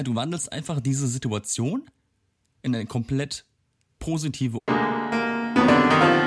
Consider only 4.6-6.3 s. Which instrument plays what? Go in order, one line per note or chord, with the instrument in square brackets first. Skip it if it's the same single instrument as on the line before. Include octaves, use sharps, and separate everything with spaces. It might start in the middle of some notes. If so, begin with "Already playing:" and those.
[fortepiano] D2 D3 G#3 A#3
A#3
F2 D#3 F#3 B3
D3 D4
D#3 D#4
F3 F4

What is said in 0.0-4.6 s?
du wandelst einfach diese Situation in eine komplett Positive